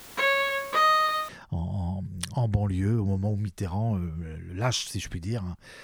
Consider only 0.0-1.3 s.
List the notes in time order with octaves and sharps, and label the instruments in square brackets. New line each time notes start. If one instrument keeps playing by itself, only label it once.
[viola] C#5
D#5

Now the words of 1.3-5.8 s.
en, banlieue, au moment où Mitterrand euh, lâche, si je puis dire, hein,